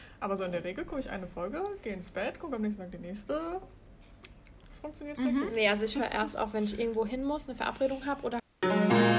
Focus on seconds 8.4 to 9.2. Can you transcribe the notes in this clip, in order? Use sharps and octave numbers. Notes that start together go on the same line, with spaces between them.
F#3
G#3
A#2 A#3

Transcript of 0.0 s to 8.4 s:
Aber so in der Regel gucke ich eine Folge, gehe ins Bett, gucke am nächsten Tag die nächste. Das funktioniert sehr gut. Nee, also ich höre erst auf, wenn ich irgendwo hin muss, eine Verabredung habe oder